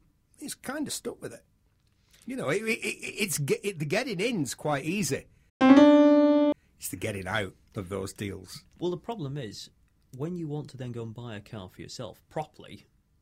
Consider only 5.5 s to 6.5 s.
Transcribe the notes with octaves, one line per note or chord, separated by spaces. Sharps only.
C4
C#4
D4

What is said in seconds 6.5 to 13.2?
It's the getting out of those deals. Well, the problem is when you want to then go and buy a car for yourself properly,